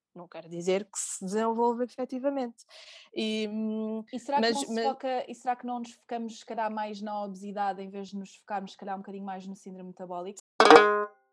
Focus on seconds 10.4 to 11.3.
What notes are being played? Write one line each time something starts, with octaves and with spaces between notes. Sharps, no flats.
A3
G#3
D#3
G#3